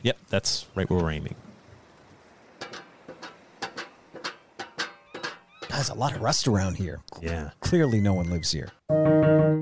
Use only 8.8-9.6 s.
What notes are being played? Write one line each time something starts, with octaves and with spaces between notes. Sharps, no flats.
D#3 D#5
D#3
D#3
D#3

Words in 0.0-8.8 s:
Yep, that's right where we're aiming. There's a lot of rust around here. Yeah. Clearly, no one lives here.